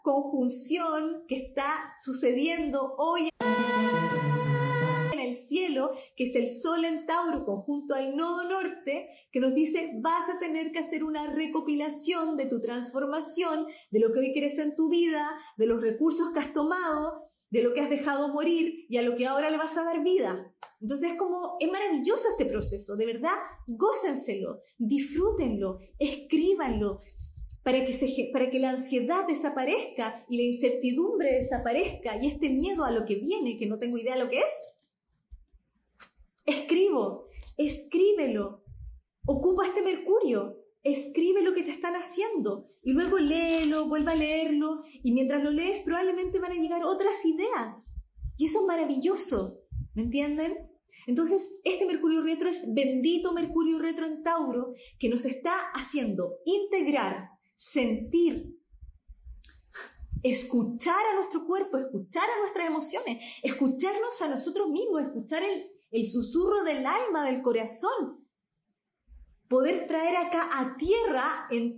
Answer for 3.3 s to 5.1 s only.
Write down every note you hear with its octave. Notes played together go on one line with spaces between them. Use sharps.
A3 B4
A#3
A3
E3
D3 B4
C#3
D#3